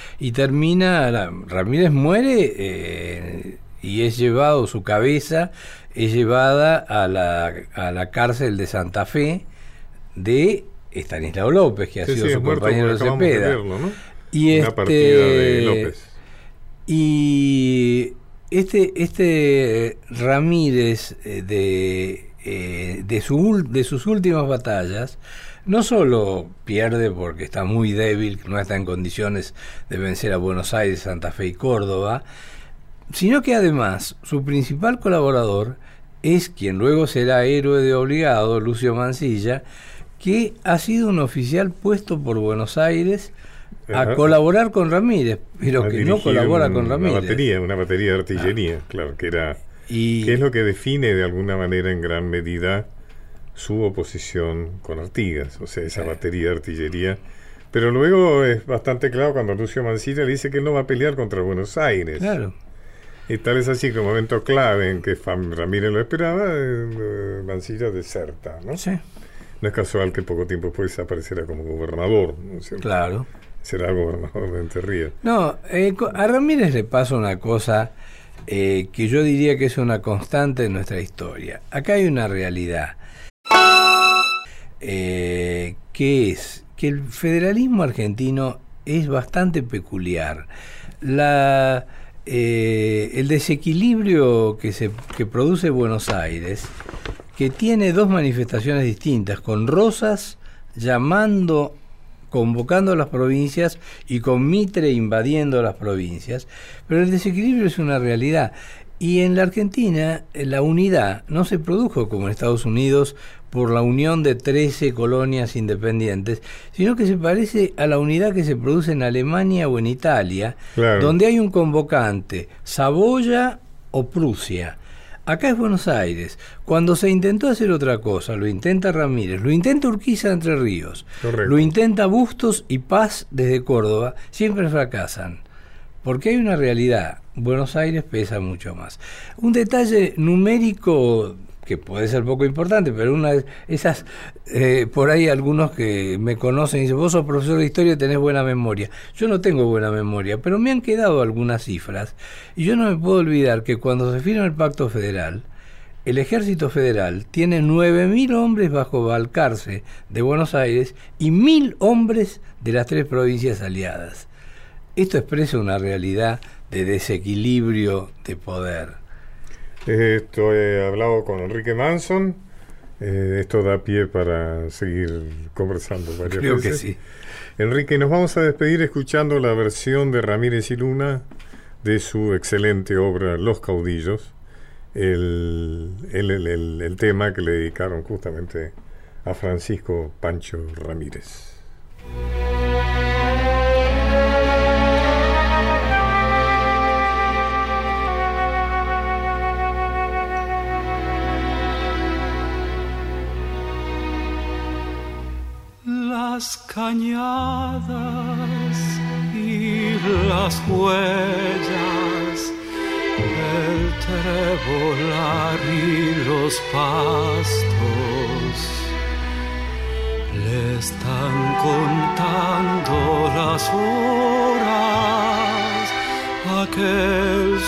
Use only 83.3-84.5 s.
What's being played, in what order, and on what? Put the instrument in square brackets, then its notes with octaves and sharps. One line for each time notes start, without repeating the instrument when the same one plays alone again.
[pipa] A3 F#4 [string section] E6